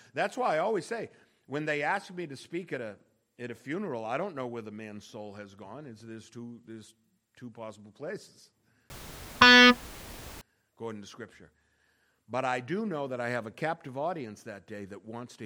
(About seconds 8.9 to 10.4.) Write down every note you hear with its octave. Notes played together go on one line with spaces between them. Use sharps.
B3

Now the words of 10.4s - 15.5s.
according to Scripture. But I do know that I have a captive audience that day that wants to